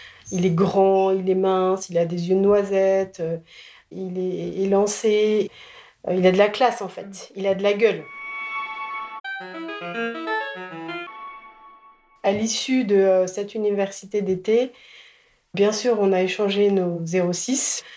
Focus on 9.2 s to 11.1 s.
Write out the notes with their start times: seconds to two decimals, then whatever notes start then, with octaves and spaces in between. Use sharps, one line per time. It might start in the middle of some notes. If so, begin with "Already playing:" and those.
9.25 G5
9.40 F#3
9.54 E4
9.68 G#4
9.81 F3
9.94 A#3
10.14 E4
10.27 A4
10.40 C#5
10.56 F#3
10.70 E3
10.88 F4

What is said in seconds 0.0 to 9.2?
Il est grand, il est mince, il a des yeux de noisette, il est élancé. il a de la classe en fait, il a de la gueule.